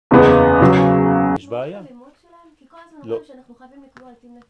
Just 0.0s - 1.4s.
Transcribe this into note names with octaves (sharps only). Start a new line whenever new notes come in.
F#1 E2 C#3 G#3 B3
C#3 F#3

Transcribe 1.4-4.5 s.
משמעות בעיה. ללימוד שלהם? כי כל הזמן לא. אומרים שאנחנו חייבים לקבוע את תמנת